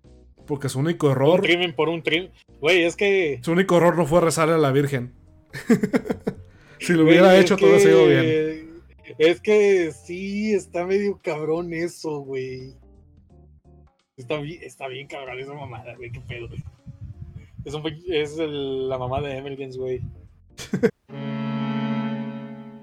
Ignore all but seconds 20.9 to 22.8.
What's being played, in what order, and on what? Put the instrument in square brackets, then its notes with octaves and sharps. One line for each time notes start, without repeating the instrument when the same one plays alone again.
[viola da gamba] C#3 A3 A#3